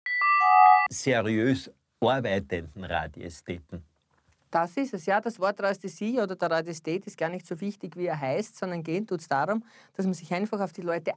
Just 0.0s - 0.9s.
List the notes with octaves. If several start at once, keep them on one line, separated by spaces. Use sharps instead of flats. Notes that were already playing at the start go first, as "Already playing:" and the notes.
B6
D6
F#5 G#5 D#6
B6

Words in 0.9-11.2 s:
seriös arbeitenden Radiästheten. Das ist es, ja. Das Wort Radiästhesie oder der Radiästhet ist gar nicht so wichtig, wie er heißt, sondern gehen tut es darum, dass man sich einfach auf die Leute